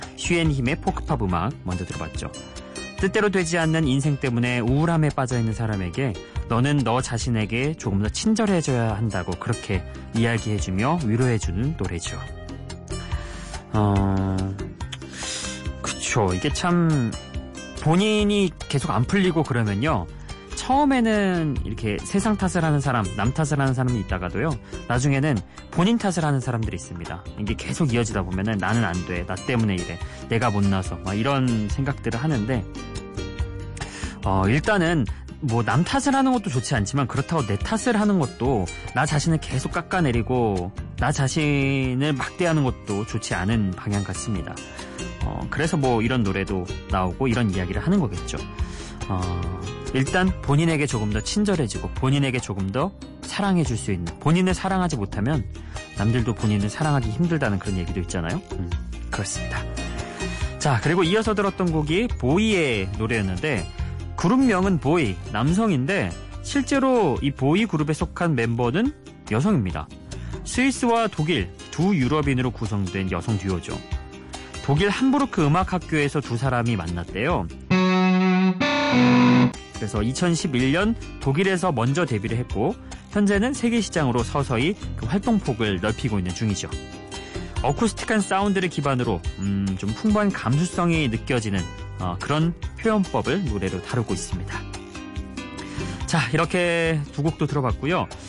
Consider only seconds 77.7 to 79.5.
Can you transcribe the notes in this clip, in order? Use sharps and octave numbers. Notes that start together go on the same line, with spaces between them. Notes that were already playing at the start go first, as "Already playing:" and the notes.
F#3
C#4 D5
C2 B3